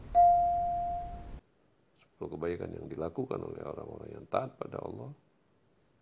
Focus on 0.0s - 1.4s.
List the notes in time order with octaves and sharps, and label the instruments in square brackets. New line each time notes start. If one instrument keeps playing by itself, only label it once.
[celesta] F5